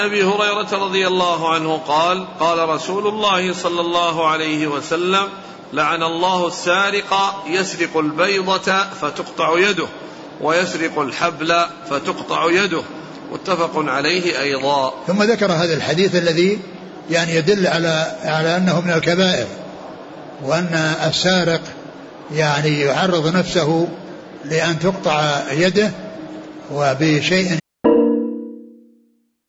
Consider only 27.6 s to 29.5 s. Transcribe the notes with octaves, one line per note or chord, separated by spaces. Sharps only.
A#3 D4 E4 A#4 B4